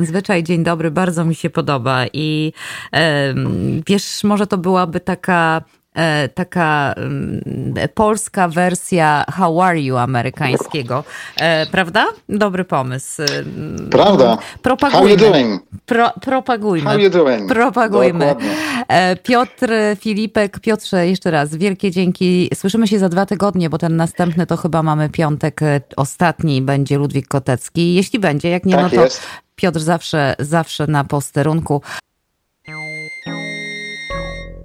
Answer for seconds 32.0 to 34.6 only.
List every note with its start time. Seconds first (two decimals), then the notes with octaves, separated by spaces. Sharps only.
32.68 D#3 C7
33.26 E3 G#3 C#4 A#6 C7
34.10 F1 E3 C#5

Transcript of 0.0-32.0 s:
zwyczaj dzień dobry bardzo mi się podoba i wiesz, może to byłaby taka taka mm, polska wersja How Are You amerykańskiego. E, prawda? Dobry pomysł. Prawda. Propagujmy. How you doing? Pro, propagujmy. How you doing? Propagujmy. Dokładnie. E, Piotr Filipek, Piotrze, jeszcze raz wielkie dzięki. Słyszymy się za dwa tygodnie, bo ten następny to chyba mamy piątek, ostatni będzie Ludwik Kotecki. Jeśli będzie, jak nie, tak no to jest. Piotr zawsze, zawsze na posterunku.